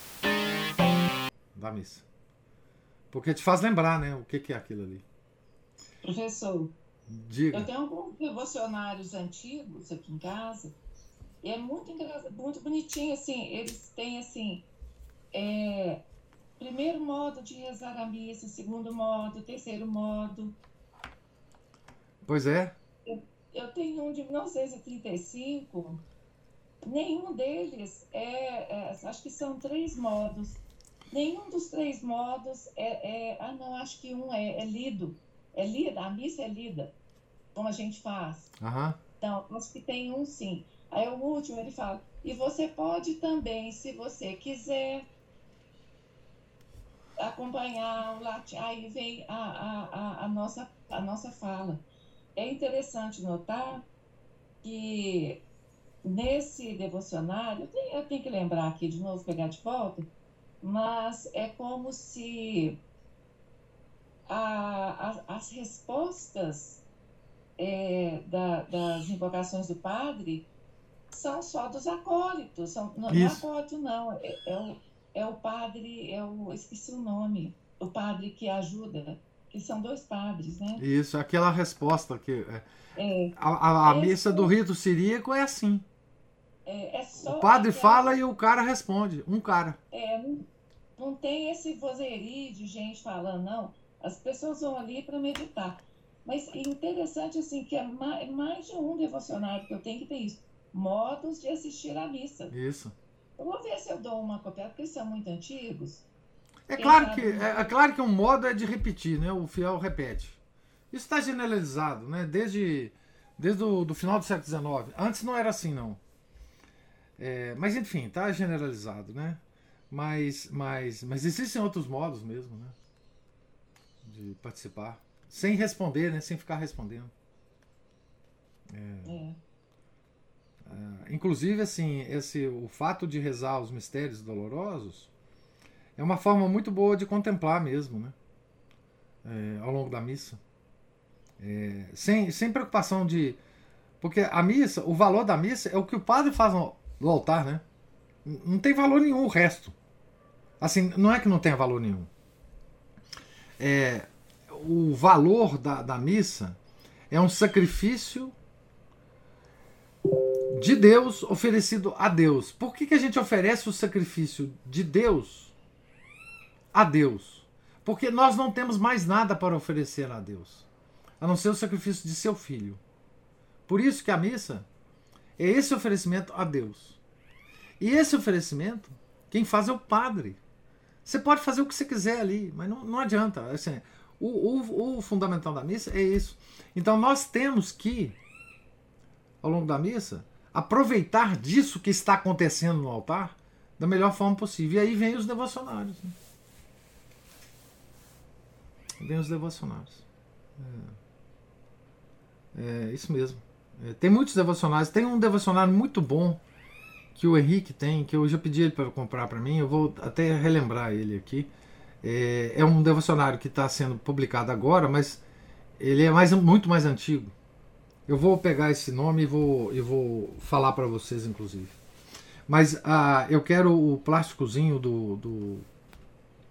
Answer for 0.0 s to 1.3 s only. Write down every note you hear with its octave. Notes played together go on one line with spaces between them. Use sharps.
D#3 G#3 D4 A6
C3 F3 G3 C#5 G5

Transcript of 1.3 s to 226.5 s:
da missa. Porque te faz lembrar, né, o que, que é aquilo ali. Professor, Diga. Eu tenho alguns devocionários antigos aqui em casa. E é muito engraçado, muito bonitinho, assim. Eles têm, assim, é, primeiro modo de rezar a missa, segundo modo, terceiro modo. Pois é. Eu, eu tenho um de 1935. Nenhum deles é, é, Acho que são três modos. Nenhum dos três modos é. é ah, não, acho que um é, é lido. É lida, a missa é lida como a gente faz. Uhum. Então, acho que tem um sim. Aí o último ele fala, e você pode também, se você quiser, acompanhar o latim. Aí vem a, a, a, a, nossa, a nossa fala. É interessante notar que nesse devocionário, eu tenho, eu tenho que lembrar aqui de novo, pegar de volta, mas é como se a, a, as respostas é, da, das invocações do padre são só dos acólitos. São, não, não é acólito, não. É, é, o, é o padre, é o, esqueci o nome, o padre que ajuda, que são dois padres, né? Isso, aquela resposta que. É, é, a, a, a missa do rito siríaco é assim. É, é o padre aquela... fala e o cara responde, um cara. É, não, não tem esse vozerio de gente falando, não. As pessoas vão ali para meditar. Mas é interessante assim que é mais, mais de um devocionário que eu tenho que ter isso. Modos de assistir à missa. Isso. Eu vou ver se eu dou uma cópia, porque são muito antigos. É claro, que, é, é, claro que um modo é de repetir, né? O fiel repete. Isso está generalizado, né? Desde, desde o do final do século XIX. Antes não era assim, não. É, mas enfim, está generalizado, né? Mas, mas, mas existem outros modos mesmo, né? De participar. Sem responder, né? Sem ficar respondendo. É. é. É, inclusive, assim, esse, o fato de rezar os mistérios dolorosos é uma forma muito boa de contemplar mesmo, né? É, ao longo da missa. É, sem, sem preocupação de. Porque a missa, o valor da missa é o que o padre faz no, no altar, né? Não tem valor nenhum o resto. Assim, não é que não tenha valor nenhum. É, o valor da, da missa é um sacrifício de Deus oferecido a Deus. Por que, que a gente oferece o sacrifício de Deus a Deus? Porque nós não temos mais nada para oferecer a Deus, a não ser o sacrifício de seu filho. Por isso que a missa é esse oferecimento a Deus. E esse oferecimento, quem faz é o padre. Você pode fazer o que você quiser ali, mas não, não adianta. Assim, o, o, o fundamental da missa é isso. Então nós temos que, ao longo da missa, aproveitar disso que está acontecendo no altar da melhor forma possível. E aí vem os devocionários. Né? Vem os devocionários. É, é isso mesmo. É, tem muitos devocionários. Tem um devocionário muito bom que o Henrique tem, que eu já pedi ele para comprar para mim. Eu vou até relembrar ele aqui. É, é um devocionário que está sendo publicado agora, mas ele é mais, muito mais antigo. Eu vou pegar esse nome e vou, e vou falar para vocês, inclusive. Mas ah, eu quero o plásticozinho do, do,